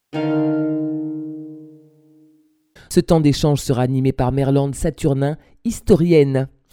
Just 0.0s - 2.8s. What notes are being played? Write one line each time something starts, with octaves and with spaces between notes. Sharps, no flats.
D3 D#3 F5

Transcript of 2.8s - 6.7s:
Ce temps d'échange sera animé par Merlande Saturnin, historienne.